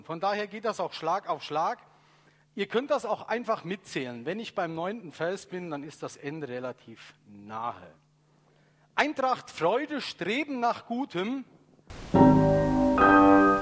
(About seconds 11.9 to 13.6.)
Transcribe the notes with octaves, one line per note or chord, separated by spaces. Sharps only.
G#1 G4 A#5
G2 D#6 G6